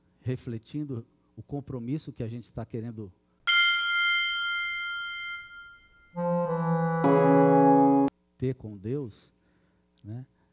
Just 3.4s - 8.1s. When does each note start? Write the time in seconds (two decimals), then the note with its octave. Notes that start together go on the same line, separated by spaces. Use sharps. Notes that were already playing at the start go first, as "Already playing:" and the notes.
3.47 F6 C7 G7
6.15 F3
6.47 E3
7.04 C#3 G#4 B5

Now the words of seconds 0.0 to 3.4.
refletindo o compromisso que a gente está querendo